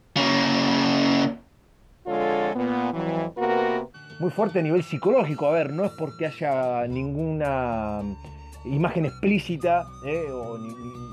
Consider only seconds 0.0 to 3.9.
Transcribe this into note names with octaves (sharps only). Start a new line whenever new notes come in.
C#3 A#3
F2 D3 G#3 F4 A4 C#5
A#2 B3
F2 E3 F#3
C3 A#3 B3 F#4 A#4 B4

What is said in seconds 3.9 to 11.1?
muy fuerte a nivel psicológico. A ver, no es porque haya ninguna imagen explícita eh, o